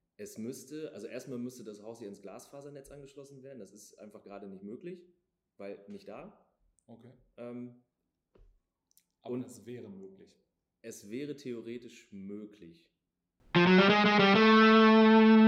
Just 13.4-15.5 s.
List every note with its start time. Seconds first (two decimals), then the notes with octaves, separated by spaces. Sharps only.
13.56 F3
13.67 F#3
13.79 G3
13.89 G#3
14.06 G#3
14.19 G3
14.35 A3